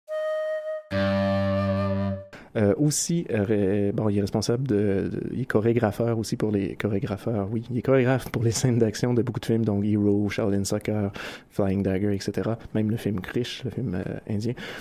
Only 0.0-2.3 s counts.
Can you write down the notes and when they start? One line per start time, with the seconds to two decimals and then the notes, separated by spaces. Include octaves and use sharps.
0.09 D#5
0.92 G2 D5